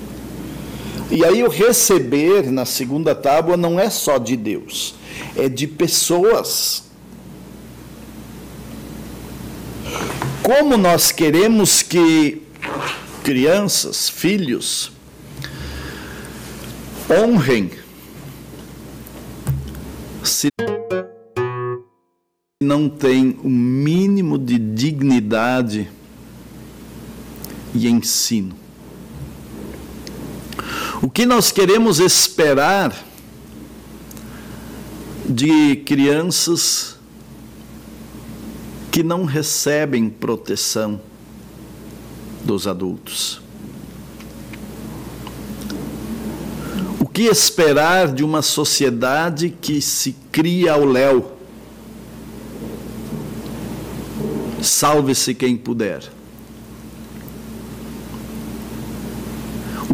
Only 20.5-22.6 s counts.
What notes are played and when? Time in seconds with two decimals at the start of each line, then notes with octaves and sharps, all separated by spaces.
20.59 A#3
20.67 G#3
20.90 F#3
21.37 B2